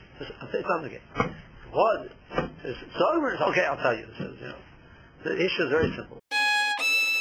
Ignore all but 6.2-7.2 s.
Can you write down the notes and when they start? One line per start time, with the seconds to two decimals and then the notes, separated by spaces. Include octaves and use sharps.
6.32 G#5
6.80 E6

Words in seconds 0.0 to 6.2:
it's, it's not in the game. What? Says, so okay, I'll tell you. It says, you know, the issue is very simple.